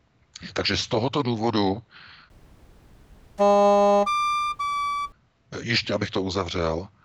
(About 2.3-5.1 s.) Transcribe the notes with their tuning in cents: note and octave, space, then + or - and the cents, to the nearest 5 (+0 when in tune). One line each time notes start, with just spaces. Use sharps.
G#3 -40
D6 +20
D6 -30